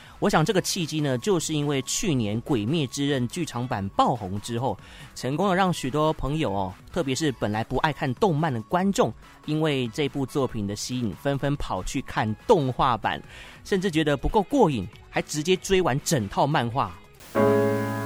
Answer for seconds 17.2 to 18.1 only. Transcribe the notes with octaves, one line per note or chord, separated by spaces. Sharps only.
A2 G#3 C#4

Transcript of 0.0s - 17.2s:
我想这个契机呢，就是因为去年《鬼灭之刃》剧场版爆红之后，成功的让许多朋友哦，特别是本来不爱看动漫的观众，因为这部作品的吸引，纷纷跑去看动画版，甚至觉得不够过瘾，还直接追完整套漫画。